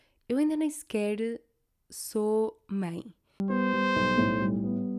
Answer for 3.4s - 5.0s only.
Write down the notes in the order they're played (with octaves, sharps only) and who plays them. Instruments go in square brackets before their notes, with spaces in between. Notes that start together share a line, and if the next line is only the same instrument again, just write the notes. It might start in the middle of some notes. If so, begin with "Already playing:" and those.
Already playing: [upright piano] G3
[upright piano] B3 [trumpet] C5
[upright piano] G3
B1
A2
G3
B3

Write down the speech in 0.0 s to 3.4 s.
eu ainda nem sequer sou mãe.